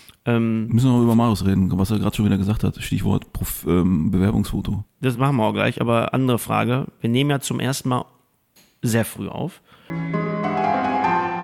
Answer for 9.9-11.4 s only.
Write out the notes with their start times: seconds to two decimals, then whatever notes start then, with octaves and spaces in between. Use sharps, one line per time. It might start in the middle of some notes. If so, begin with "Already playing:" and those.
Already playing: E3 C#4
10.14 G#3
10.43 G2 E5 F#5
10.57 G#5
10.64 F5 G5
10.74 C4
10.84 F#5 G#5
11.04 F3 G5 A5